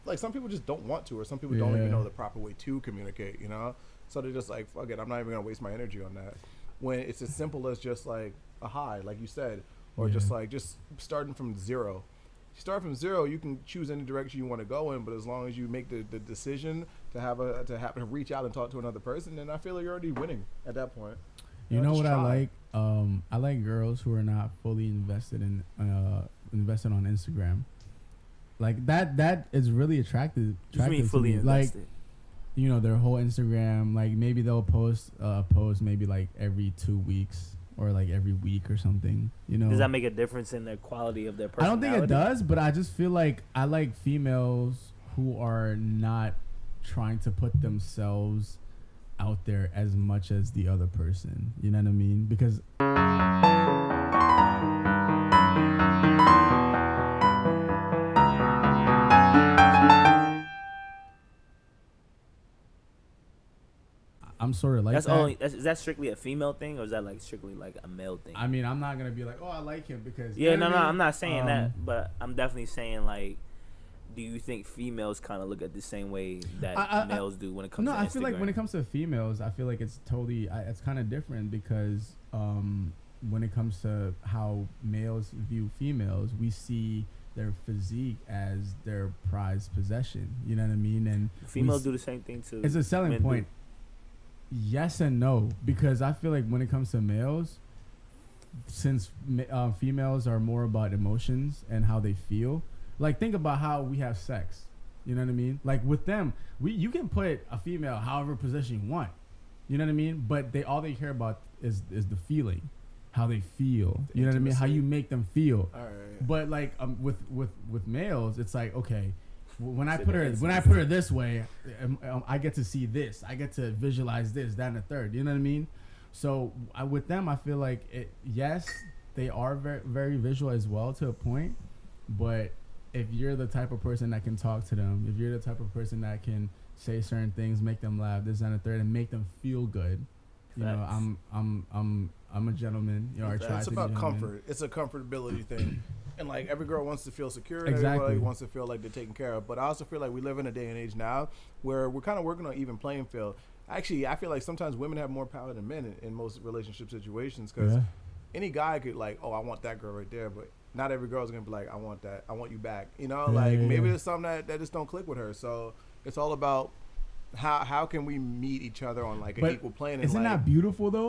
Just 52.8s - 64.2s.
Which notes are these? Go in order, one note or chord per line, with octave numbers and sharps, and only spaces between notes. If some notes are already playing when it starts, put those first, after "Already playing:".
Already playing: C#3
F#2
F#2
E3 A5
C#3
E2
E2 C#6
C6
B5
G2 A#5
D#3
G2
D#3
F#2 B5
D#3
F#2
D#3
B5
E2 C6
B2
E2
B2
G2 B5
E3
G2
E3
C#2 A#5
B2
C#2
B2
F#2 G#5
D3
F#2 G5
G#5
D3
A5
D#3 G5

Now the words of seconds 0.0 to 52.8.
Like some people just don't want to, or some people don't even know the proper way to communicate. You know, so they're just like, "Fuck it, I'm not even gonna waste my energy on that." When it's as simple as just like a hi, like you said, or just like just starting from zero. You start from zero, you can choose any direction you want to go in, but as long as you make the, the decision to have a to have to reach out and talk to another person, then I feel like you're already winning at that point. you Yeah, know just what I like. Um, I like girls who are not fully invested in uh invested on Instagram. Like that. That is really attractive. What you attractive mean to fully me. Like invested? you know their whole Instagram. Like maybe they'll post uh post maybe like every two weeks or like every week or something. You know. Does that make a difference in the quality of their person? I don't think it does, but I just feel like I like females who are not trying to put themselves out there as much as the other person. You know what I mean? Because